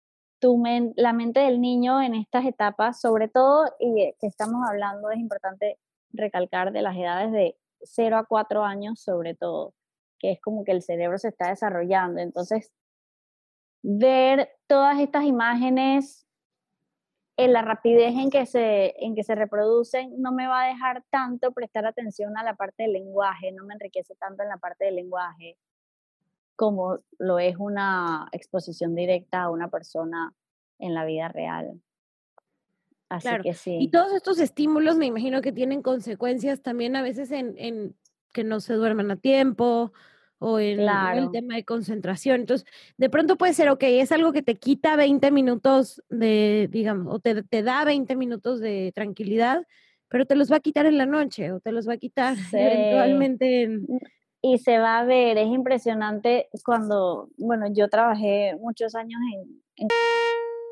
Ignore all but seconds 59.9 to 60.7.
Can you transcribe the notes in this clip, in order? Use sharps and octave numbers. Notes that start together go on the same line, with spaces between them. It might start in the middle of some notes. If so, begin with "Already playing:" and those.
Already playing: A#4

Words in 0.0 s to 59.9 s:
Tu la mente del niño en estas etapas, sobre todo, y que estamos hablando, es importante recalcar de las edades de 0 a 4 años, sobre todo, que es como que el cerebro se está desarrollando. Entonces, ver todas estas imágenes en la rapidez en que, se, en que se reproducen no me va a dejar tanto prestar atención a la parte del lenguaje, no me enriquece tanto en la parte del lenguaje como lo es una exposición directa a una persona en la vida real. Así que sí. Y todos estos estímulos me imagino que tienen consecuencias también a veces en, en que no se duerman a tiempo, o en, el tema de concentración. Entonces, de pronto puede ser, ok, es algo que te quita 20 minutos de, digamos, o te, te da 20 minutos de tranquilidad, pero te los va a quitar en la noche o te los va a quitar eventualmente Y se va a ver, es impresionante cuando, bueno, yo trabajé muchos años en, en